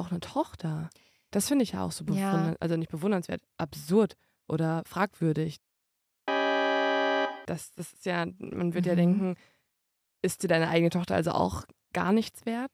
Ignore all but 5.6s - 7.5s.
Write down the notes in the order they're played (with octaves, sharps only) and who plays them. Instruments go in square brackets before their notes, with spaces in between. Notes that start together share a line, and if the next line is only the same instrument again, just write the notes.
[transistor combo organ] C#4 G4 D#5 G5 G#5 B5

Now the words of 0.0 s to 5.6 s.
auch eine Tochter. Das finde ich ja auch so Ja. bewundernswert, also nicht bewundernswert, absurd oder fragwürdig.